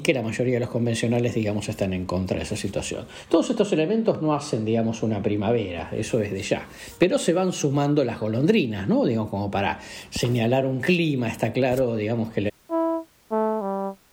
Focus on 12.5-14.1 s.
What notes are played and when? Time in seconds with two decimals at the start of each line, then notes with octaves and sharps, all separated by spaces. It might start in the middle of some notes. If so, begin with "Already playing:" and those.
12.71 E4
13.31 A3
13.61 G3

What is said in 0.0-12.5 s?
que la mayoría de los convencionales, digamos, están en contra de esa situación. Todos estos elementos no hacen, digamos, una primavera, eso es de ya, pero se van sumando las golondrinas, ¿no? Digamos, como para señalar un clima, está claro, digamos, que la